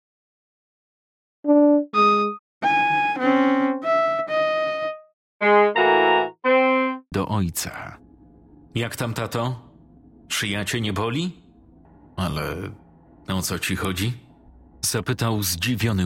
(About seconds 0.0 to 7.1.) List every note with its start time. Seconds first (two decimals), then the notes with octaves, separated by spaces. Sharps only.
1.46 D4
1.95 G#3 D#6
2.63 G#5
3.19 C4 C#4
3.84 E5
4.29 D#5
5.42 G#3
5.76 A2 E3 A#3 F#4 A4 A#5
6.45 C4